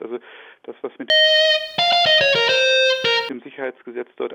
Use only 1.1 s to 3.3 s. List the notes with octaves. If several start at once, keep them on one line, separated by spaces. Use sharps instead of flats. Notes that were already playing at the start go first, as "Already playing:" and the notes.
Already playing: D#5
F5
F5
D#5
C#5
A#4
C5
A#4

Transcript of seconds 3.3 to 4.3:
dem Sicherheitsgesetz dort